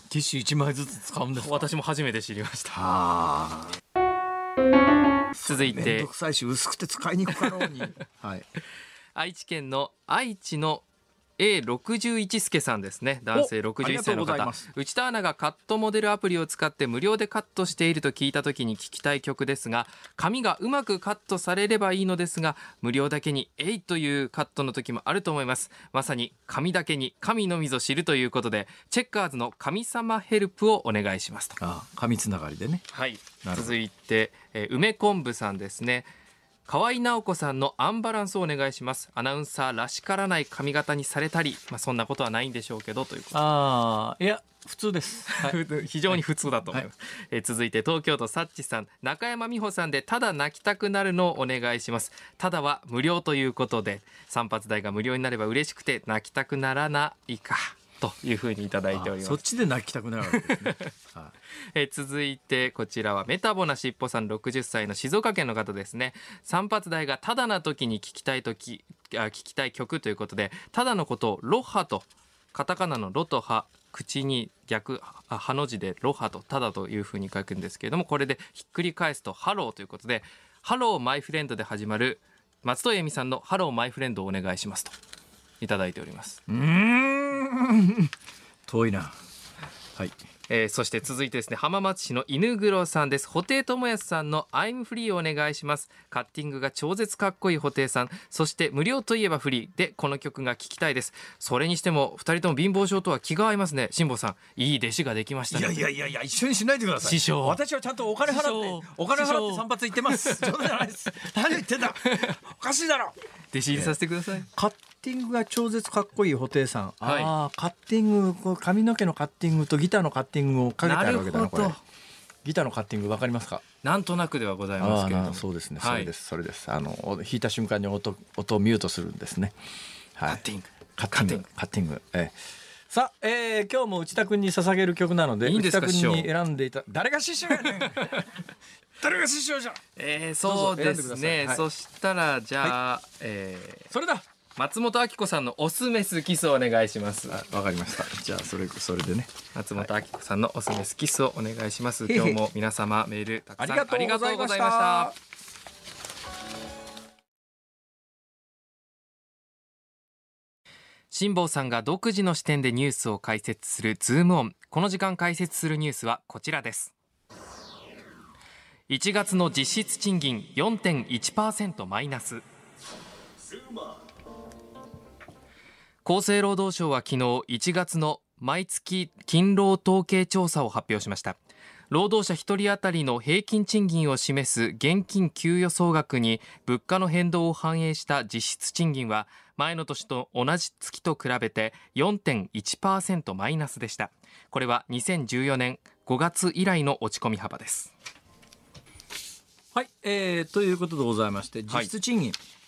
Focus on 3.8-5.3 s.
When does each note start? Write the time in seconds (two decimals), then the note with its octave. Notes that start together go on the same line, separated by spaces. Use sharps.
3.96 F#4
4.57 C4
4.73 C#4
4.87 D4
5.04 C#4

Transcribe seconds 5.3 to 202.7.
続いてめんどくさいし薄くて使いにくかろうにはい愛知県の愛知の A61 助さんですね。男性おあり61がと歳の方内田アナがカットモデルアプリを使って無料でカットしていると聞いた時に聞きたい曲ですが 髪がうまくカットされればいいのですが無料だけに「えい」というカットの時もあると思います。まさに髪だけに神のみぞ知るということでチェッカーズの神様ヘルプをお願いしますと。あ紙つながりでね。はい。続いて、えー梅昆布さんですね河合直子さんのアンバランスをお願いします。アナウンサーらしからない髪型にされたり、まあ、そんなことはないんでしょうけどということ。ああいや普通です、はい。非常に普通だと思います、えー続いて東京都サッチさん。中山美穂さんでただ泣きたくなるのをお願いしますただは無料ということで散髪代が無料になれば嬉しくて泣きたくならないかというふうにいただいております。あそっちで泣きたくなるわけですね、はい。えー続いてこちらはメタボなしっぽさん60歳の静岡県の方ですね。散髪代がただな時に聞きたい時あ聞きたい曲ということでただのことをロハとカタカナのロとハ口に逆あハの字でロハとただというふうに書くんですけれどもこれでひっくり返すとハローということで Hello, my friend で始まる 松任谷由実さんの Hello, my friend をお願いしますと いただいております。うーん遠いな。はい。えーそして続いてですね浜松市の犬黒さんです。布袋寅泰さんの「I'm Free」をお願いします。カッティングが超絶かっこいい布袋さん。そして無料といえばフリーでこの曲が聴きたいです。それにしても二人とも貧乏症とは気が合いますね。辛坊さんいい弟子ができましたね。いやいやいや一緒にしないでください。師匠。私はちゃんとお金払ってお金払って散髪行ってます。冗談じゃないです。何言ってんだ。おかしいだろ。弟子入りさせてください。カッティングが超絶かっこいい布袋さん、はい。ああカッティング髪の毛のカッティングとギターのカッティングをかけてあるわけだなこれギターのカッティングわかりますか？なんとなくではございますけれど。も。そうですね、はい。それですそれです。あのお弾いた瞬間に音音をミュートするんですね、はい、カッティング。カッティング。カッティング。ええ。さあ、えー、今日も内田君に捧げる曲なのでいいんですか内田君に選んでいた誰が師匠やねん。誰が師匠じゃん。えー、そうですね。はい。そしたら、じゃあ、えーそれだ松本明子さんのオスメスキスをお願いします。あわかりましたじゃあそれそれでね松本明子さんのオスメスキスをお願いします。今日も皆様メールたくさんありがとうございましたありがとうございました。辛坊さんが独自の視点でニュースを解説するズームオン。この時間解説するニュースはこちらです。1月の実質賃金4.1%マイナス。厚生労働省は昨日 1月の毎月勤労統計調査を発表しました。労働者1人当たりの平均賃金を示す現金給与総額に物価の変動を反映した実質賃金は前の年と同じ月と比べて4.1%マイナスでした。これは2014年5月以来の落ち込み幅です。はい、えー、ということでございまして実質賃金、